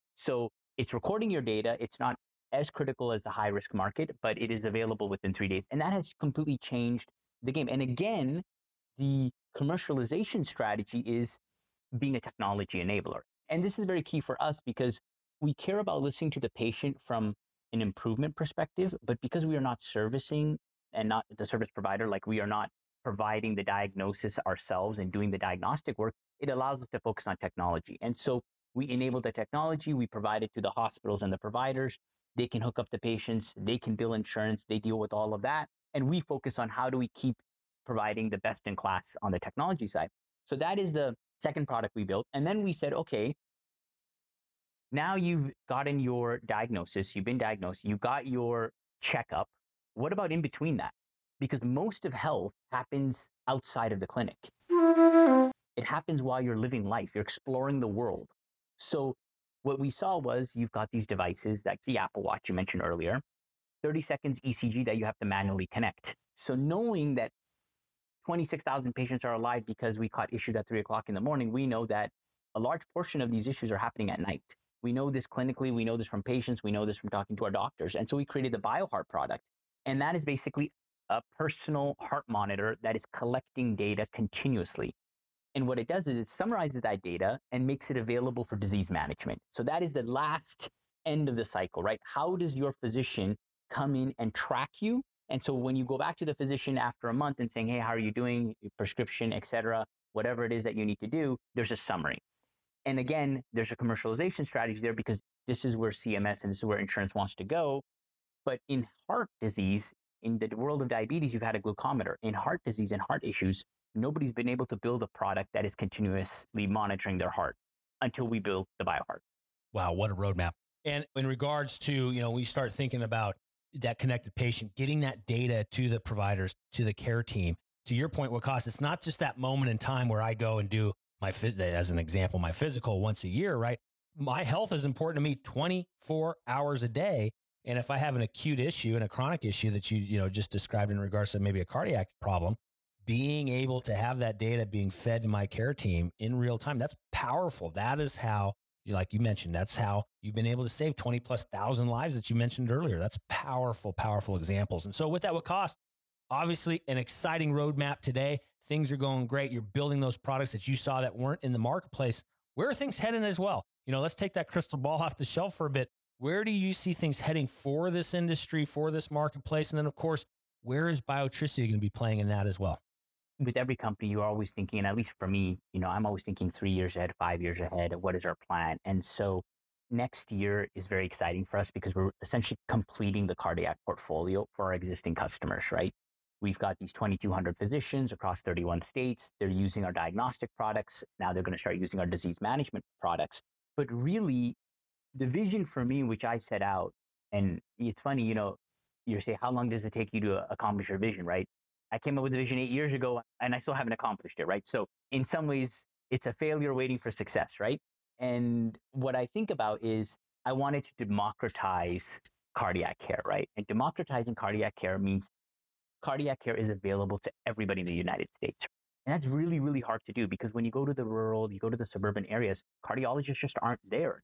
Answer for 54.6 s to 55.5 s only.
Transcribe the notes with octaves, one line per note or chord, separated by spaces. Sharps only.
F4
E4
E4
E4
C4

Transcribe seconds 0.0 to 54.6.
So it's recording your data. It's not as critical as the high risk market, but it is available within three days. And that has completely changed the game. And again, the commercialization strategy is being a technology enabler. And this is very key for us because we care about listening to the patient from an improvement perspective, but because we are not servicing and not the service provider, like we are not providing the diagnosis ourselves and doing the diagnostic work, it allows us to focus on technology. And so we enable the technology, we provide it to the hospitals and the providers. They can hook up the patients, they can bill insurance, they deal with all of that. And we focus on how do we keep providing the best in class on the technology side. So that is the second product we built. And then we said, okay, now you've gotten your diagnosis, you've been diagnosed, you got your checkup. What about in between that? Because most of health happens outside of the clinic.